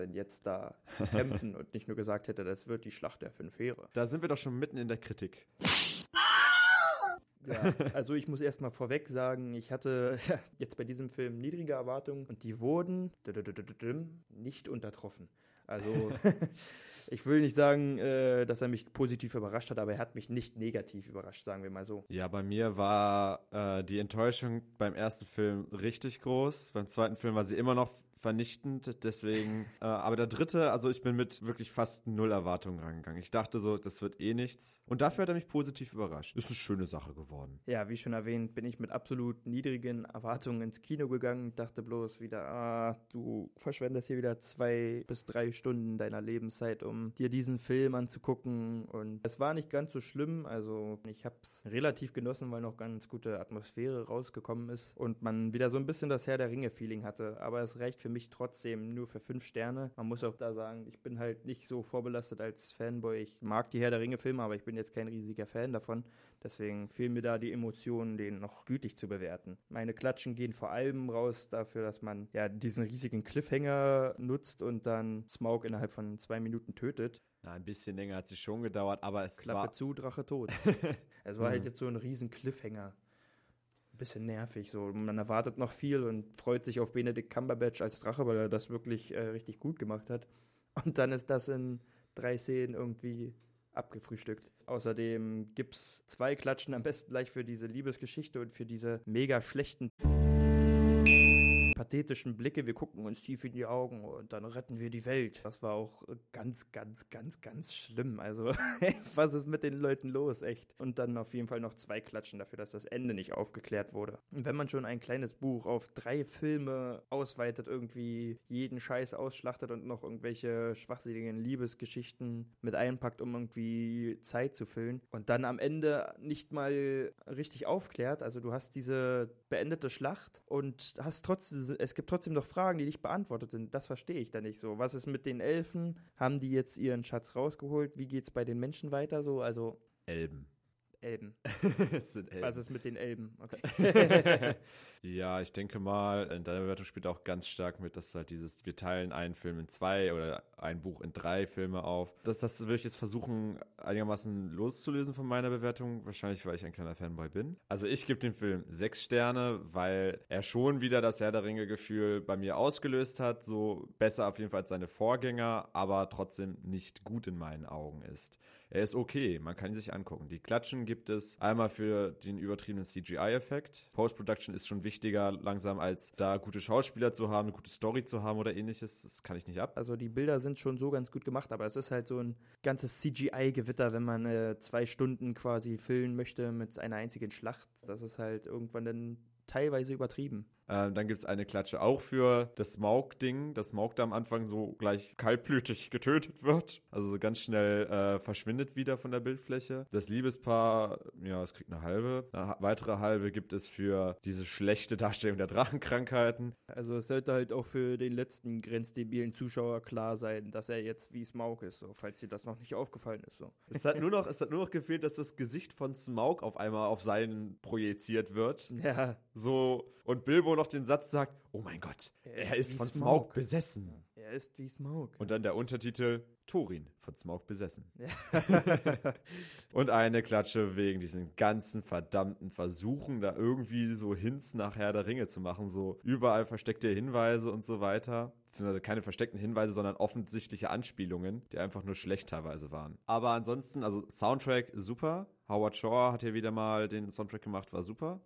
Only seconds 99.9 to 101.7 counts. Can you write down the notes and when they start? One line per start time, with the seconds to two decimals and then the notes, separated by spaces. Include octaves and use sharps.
100.04 D2 A3 D4
101.06 D#7 E7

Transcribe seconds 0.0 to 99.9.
denn jetzt da kämpfen und nicht nur gesagt hätte, das wird die Schlacht der fünf Heere. Da sind wir doch schon mitten in der Kritik. Ja, also ich muss erstmal vorweg sagen, ich hatte jetzt bei diesem Film niedrige Erwartungen und die wurden nicht untertroffen. Also ich will nicht sagen, äh, dass er mich positiv überrascht hat, aber er hat mich nicht negativ überrascht, sagen wir mal so. Ja, bei mir war äh, die Enttäuschung beim ersten Film richtig groß. Beim zweiten Film war sie immer noch vernichtend, deswegen. Äh, aber der dritte, also ich bin mit wirklich fast null Erwartungen rangegangen. Ich dachte so, das wird eh nichts. Und dafür hat er mich positiv überrascht. Ist eine schöne Sache geworden. Ja, wie schon erwähnt, bin ich mit absolut niedrigen Erwartungen ins Kino gegangen. Dachte bloß wieder, ah, du verschwendest hier wieder zwei bis drei Stunden deiner Lebenszeit, um dir diesen Film anzugucken. Und es war nicht ganz so schlimm. Also ich habe es relativ genossen, weil noch ganz gute Atmosphäre rausgekommen ist und man wieder so ein bisschen das Herr der Ringe-Feeling hatte. Aber es reicht für mich trotzdem nur für fünf Sterne. Man muss auch da sagen, ich bin halt nicht so vorbelastet als Fanboy. Ich mag die Herr der Ringe-Filme, aber ich bin jetzt kein riesiger Fan davon. Deswegen fehlen mir da die Emotionen, den noch gütig zu bewerten. Meine Klatschen gehen vor allem raus dafür, dass man ja diesen riesigen Cliffhanger nutzt und dann Smaug innerhalb von zwei Minuten tötet. Na, ein bisschen länger hat es schon gedauert, aber es Klappe war... zu, Drache tot. es war halt jetzt so ein riesen Cliffhanger. Ein bisschen nervig so. Man erwartet noch viel und freut sich auf Benedict Cumberbatch als Drache, weil er das wirklich äh, richtig gut gemacht hat. Und dann ist das in drei Szenen irgendwie abgefrühstückt. Außerdem gibt's zwei Klatschen, am besten gleich für diese Liebesgeschichte und für diese mega schlechten,